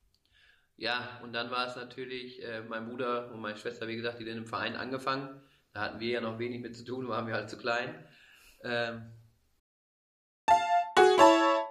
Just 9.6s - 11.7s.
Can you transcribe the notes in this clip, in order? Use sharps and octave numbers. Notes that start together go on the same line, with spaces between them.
F5 A5
F#4 G#4
E4 C#5 A5 B5